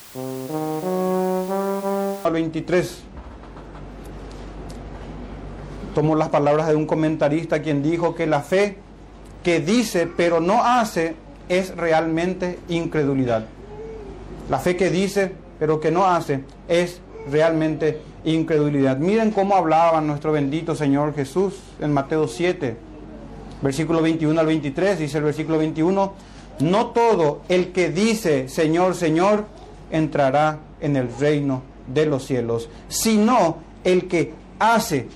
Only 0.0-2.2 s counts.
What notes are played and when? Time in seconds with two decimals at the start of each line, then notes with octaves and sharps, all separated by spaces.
0.15 C3
0.49 D#3
0.83 F#3
1.49 G3
1.83 G3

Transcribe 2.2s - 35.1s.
al 23 tomo las palabras de un comentarista quien dijo que la fe que dice pero no hace es realmente incredulidad. La fe que dice pero que no hace es realmente incredulidad. Miren cómo hablaba nuestro bendito Señor Jesús en Mateo 7, versículo 21 al 23, dice el versículo 21, no todo el que dice Señor, Señor, entrará en el reino de los cielos, sino el que hace